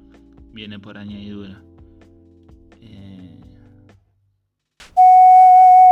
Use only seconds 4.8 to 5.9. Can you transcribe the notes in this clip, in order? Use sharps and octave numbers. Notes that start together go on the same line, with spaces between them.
F#5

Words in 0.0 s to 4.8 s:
viene por añadidura. Eh,